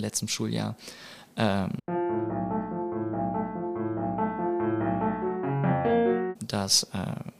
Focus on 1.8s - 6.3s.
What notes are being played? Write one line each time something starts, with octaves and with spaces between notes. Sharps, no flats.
F3
A2
B1
A3
F3
A2
B1
A3
F3
A2
B1
A3
F3
A2
B1
A3
F#3
C#3
F2
A#3
F#3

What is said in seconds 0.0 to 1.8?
letzten Schuljahr, ähm,